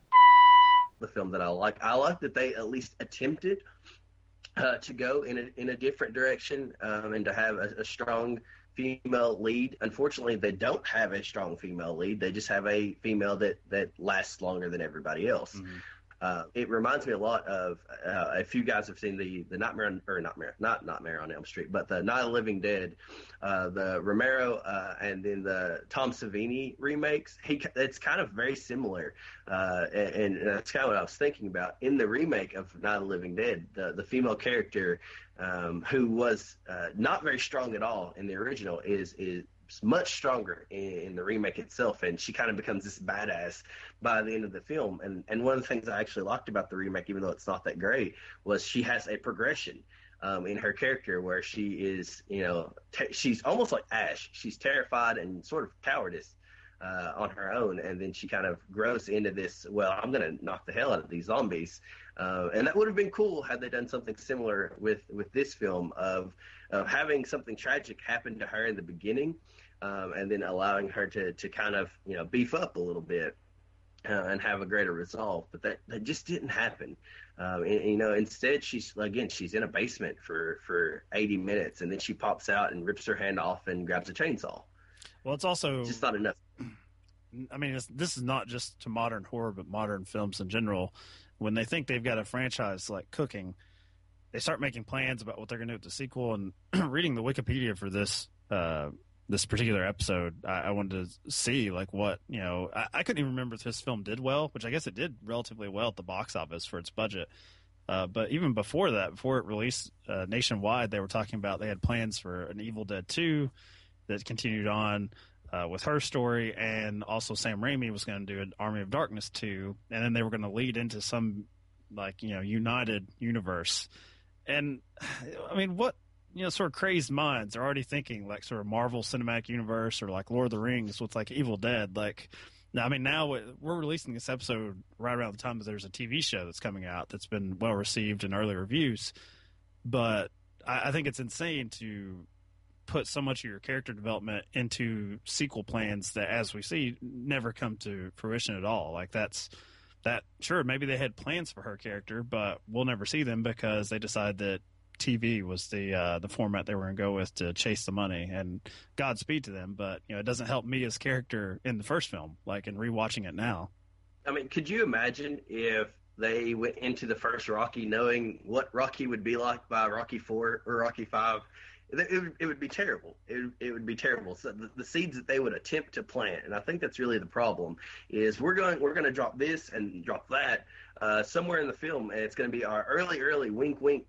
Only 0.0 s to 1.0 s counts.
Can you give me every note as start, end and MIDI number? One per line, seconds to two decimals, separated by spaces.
0.13 0.83 83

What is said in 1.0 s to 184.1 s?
the film that I like. I like that they at least attempted uh, to go in a in a different direction um, and to have a, a strong female lead. Unfortunately, they don't have a strong female lead. They just have a female that that lasts longer than everybody else. Mm-hmm. Uh, it reminds me a lot of uh, a few guys have seen the the Nightmare on, or Nightmare not Nightmare on Elm Street, but the Night of the Living Dead, uh, the Romero uh, and then the Tom Savini remakes. He it's kind of very similar, uh, and, and, that's kind of what I was thinking about in the remake of Night of the Living Dead. The the female character um, who was uh, not very strong at all in the original is is much stronger in, in, the remake itself, and she kind of becomes this badass by the end of the film. And and one of the things I actually liked about the remake, even though it's not that great, was she has a progression. Um, in her character, where she is, you know, she's almost like Ash. She's terrified and sort of cowardice, uh, on her own, and then she kind of grows into this. Well, I'm going to knock the hell out of these zombies, uh, and that would have been cool had they done something similar with with this film of of having something tragic happen to her in the beginning, um, and then allowing her to to kind of you know beef up a little bit. Uh, and have a greater resolve, but that, that just didn't happen. Um, and, you know, instead she's again she's in a basement for for 80 minutes, and then she pops out and rips her hand off and grabs a chainsaw. Well, it's also just not enough. I mean, this is not just to modern horror, but modern films in general. When they think they've got a franchise like cooking, they start making plans about what they're going to do with the sequel. And reading the Wikipedia for this uh, this particular episode, I, I, wanted to see like what you know. I, I, couldn't even remember if this film did well, which I guess it did relatively well at the box office for its budget. Uh, but even before that, before it released uh, nationwide, they were talking about they had plans for an Evil Dead two that continued on uh, with her story, and also Sam Raimi was going to do an Army of Darkness two, and then they were going to lead into some like you know united universe. And I mean, what you know, sort of crazed minds are already thinking like sort of Marvel Cinematic Universe or like Lord of the Rings with like Evil Dead. Like, I mean, now we're releasing this episode right around the time that there's a TV show that's coming out that's been well received in early reviews. But I, I think it's insane to put so much of your character development into sequel plans that, as we see, never come to fruition at all. Like that's that. Sure, maybe they had plans for her character, but we'll never see them because they decide that TV was the uh, the format they were going to go with to chase the money. And Godspeed to them, but you know it doesn't help me as character in the first film. Like in rewatching it now. I mean, could you imagine if they went into the first Rocky knowing what Rocky would be like by Rocky Four or Rocky Five? It would, it would be terrible. It, it would be terrible. So the, the, seeds that they would attempt to plant, and I think that's really the problem, is we're going we're going to drop this and drop that uh, somewhere in the film, and it's going to be our early early wink wink